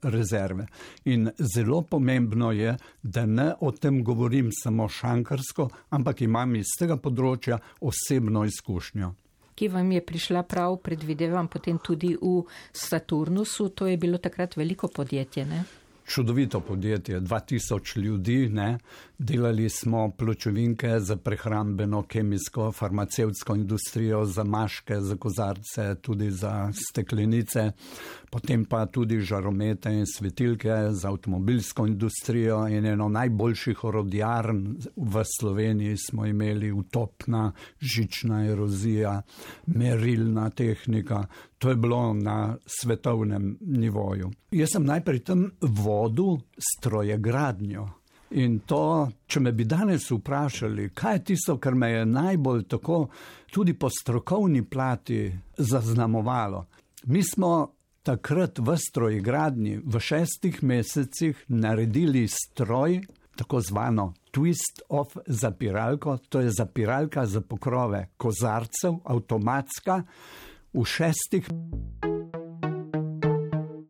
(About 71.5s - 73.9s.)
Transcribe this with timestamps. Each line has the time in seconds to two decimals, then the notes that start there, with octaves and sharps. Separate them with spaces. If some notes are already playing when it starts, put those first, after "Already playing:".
Already playing: E3
71.73 A1
72.03 E3 G#4
72.34 E3
72.63 D#3 F#4
72.94 D#3
73.23 D#3 A4
73.53 D#3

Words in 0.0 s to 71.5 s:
rezerve. In zelo pomembno je, da ne o tem govorim samo šankarsko, ampak imam iz tega področja osebno izkušnjo ki vam je prišla prav, predvidevam, potem tudi v Saturnusu. To je bilo takrat veliko podjetje, ne? Čudovito podjetje, 2000 ljudi, ne? delali smo pločevinke za prehrambeno, kemijsko, farmacevtsko industrijo, za maške, za kozarce, tudi za steklenice, potem pa tudi žaromete in svetilke za avtomobilsko industrijo in eno najboljših orodjarn v Sloveniji smo imeli utopna, žična erozija, merilna tehnika. To je bilo na svetovnem nivoju. Jaz sem najprej tam vodil strojegradnjo. In to, če me bi danes vprašali, kaj je tisto, kar me je najbolj tako tudi po strokovni plati zaznamovalo. Mi smo takrat v strojegradnji v šestih mesecih naredili stroj, tako zvano twist of zapiralko, to je zapiralka za pokrove kozarcev, avtomatska. V šestih